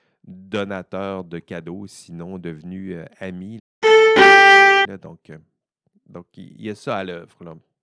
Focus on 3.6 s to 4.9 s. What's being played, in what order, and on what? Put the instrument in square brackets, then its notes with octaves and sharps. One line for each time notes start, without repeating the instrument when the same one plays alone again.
[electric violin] A4
G4